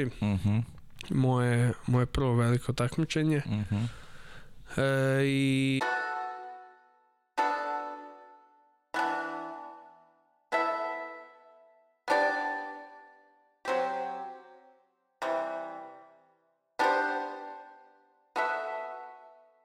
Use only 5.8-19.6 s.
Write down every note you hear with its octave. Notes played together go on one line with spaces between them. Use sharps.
B3 F#4 A4
B3 D4 F#4 A4
E3 B3 D4
B3 E4 A4 E5
B3 D4 G4 D5
F#3 C4 G4
C3 E3 G3
B3 D4 G4 C5
B3 F#4 A4 E5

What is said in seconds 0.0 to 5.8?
Uh moje, moje prvo veliko takmičenje. Uh e, i